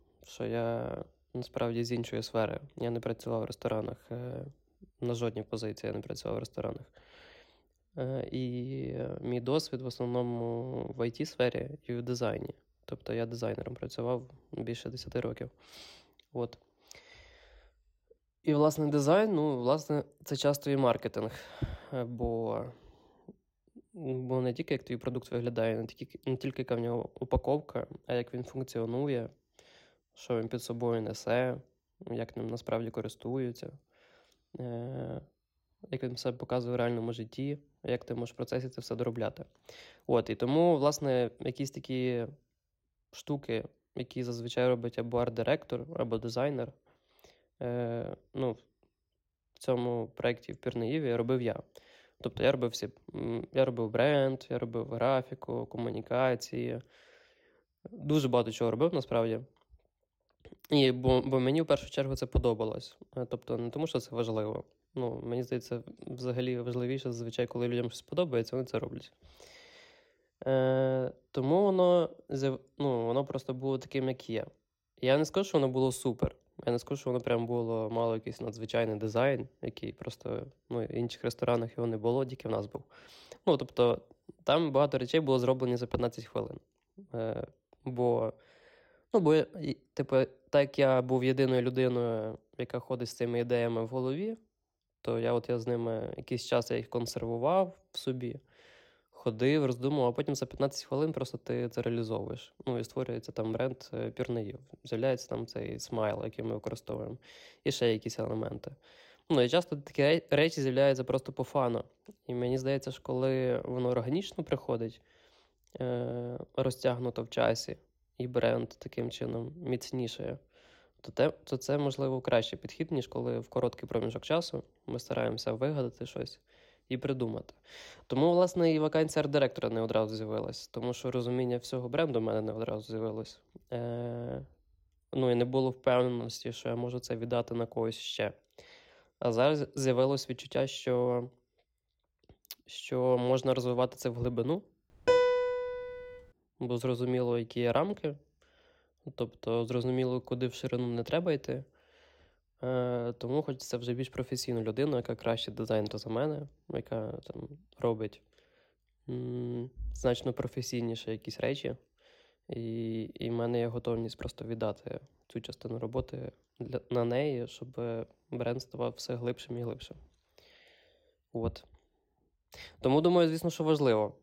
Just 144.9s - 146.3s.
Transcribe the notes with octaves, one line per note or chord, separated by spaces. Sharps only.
B4